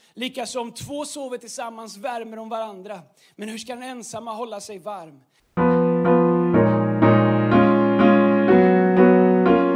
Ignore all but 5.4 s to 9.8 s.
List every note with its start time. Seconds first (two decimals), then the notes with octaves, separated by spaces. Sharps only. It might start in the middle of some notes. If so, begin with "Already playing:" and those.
5.57 F3 B3 F4 B4
6.05 F3 B3 F4 B4
6.53 A#2 G#3 D#4 A#4 C#5
7.02 A#2 G#3 D#4 A#4 C#5
7.51 G#3 C#4 F4
7.99 G#3 C#4 F4
8.48 F#3 B3 F#4
8.97 F#3 B3 F#4
9.46 A#3 C#4 F4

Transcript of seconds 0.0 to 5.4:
Likaså om två sover tillsammans värmer de varandra. Men hur ska den ensamma hålla sig varm?